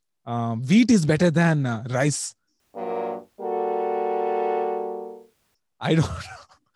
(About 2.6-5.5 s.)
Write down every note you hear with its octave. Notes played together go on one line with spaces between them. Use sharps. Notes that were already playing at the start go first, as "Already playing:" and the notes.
G2 A#2 F#3 A#3
G3 A#3 F#4 A4